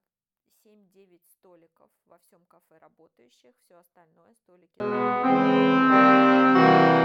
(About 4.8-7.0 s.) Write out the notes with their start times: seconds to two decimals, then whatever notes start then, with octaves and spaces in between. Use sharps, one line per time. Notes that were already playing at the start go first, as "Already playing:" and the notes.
Already playing: B2 G#3
4.88 B3
5.21 C#3 E3 G#3 C4
5.88 D#3 G3 A#3
6.55 C3 E3 G3 A#3 F#4